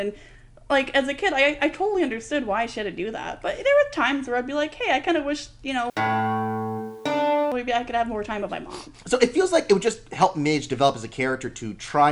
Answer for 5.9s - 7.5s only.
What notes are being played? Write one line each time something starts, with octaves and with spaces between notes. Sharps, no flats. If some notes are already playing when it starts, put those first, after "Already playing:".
A2
D4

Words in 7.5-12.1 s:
maybe I could have more time with my mom. So it feels like it would just help Midge develop as a character to try